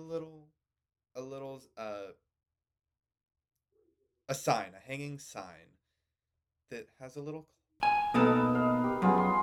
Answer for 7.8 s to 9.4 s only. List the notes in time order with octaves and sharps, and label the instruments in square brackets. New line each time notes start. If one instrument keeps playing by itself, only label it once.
[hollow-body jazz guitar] G#5
[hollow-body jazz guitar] B2 A#3 A4 [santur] D#4 B4 D#5
[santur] D#5 F5
G4
[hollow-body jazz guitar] F#2 [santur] B3 F4 G#4
[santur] C6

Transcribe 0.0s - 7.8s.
little, a little, uh, a sign, a hanging sign that has a little